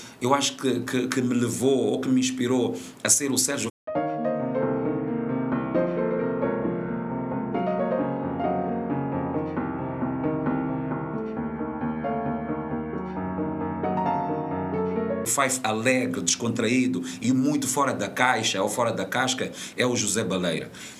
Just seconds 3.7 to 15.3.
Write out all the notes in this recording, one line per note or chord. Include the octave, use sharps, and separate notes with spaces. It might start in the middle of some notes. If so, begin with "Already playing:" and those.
D#5
D#3 C#5 F5
A#3
C5 D#5
C3
A4 C5
C2
D#3
A#3
C3
C2
F3 C5 D#5
A#3 A4 C5
C5
C3 A#4
C#2 A#4 C#5
F3
A#3
C3
C#2
F#3 F5
D#5
A#3 C#5
C5 D#5
C#3
F2
F5
F#3 D#5 F#5
A#3
C#3
F2
D#3
C2
C3
C2
D#3
C2
C3
C2
A3
D#2
D#3
D#2
A3 C#5 F5
D#2
D#3
D#2
F#3
F#2
D#3
F#2
F#3 D#5 F#5
A#5
F#2 F5 A5
D#3
F#2
F#3 A4
A4
A3 A#4
C#5